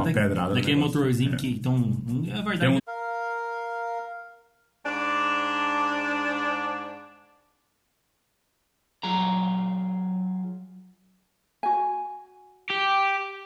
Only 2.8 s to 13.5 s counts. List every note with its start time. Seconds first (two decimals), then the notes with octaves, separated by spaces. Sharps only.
2.87 A#4 F5
4.86 G#2 D4
9.03 F#3 F4 G#4 A#5
11.63 F#4 G#5
12.70 G4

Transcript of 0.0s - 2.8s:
Com pedrada daquele motorzinho É. que então, é verdade. Tem um né?